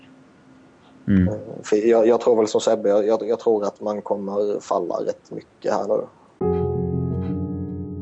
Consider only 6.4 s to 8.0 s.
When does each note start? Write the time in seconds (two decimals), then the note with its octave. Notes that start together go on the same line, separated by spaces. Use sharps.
6.41 F2 F#4 G#4
6.59 C3 F3
6.75 F2
6.92 C3 F3
7.10 F#2
7.27 D3 F3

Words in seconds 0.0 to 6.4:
Mm. För jag, jag, tror väl som Sebbe, jag, jag, tror att man kommer falla rätt mycket här nu.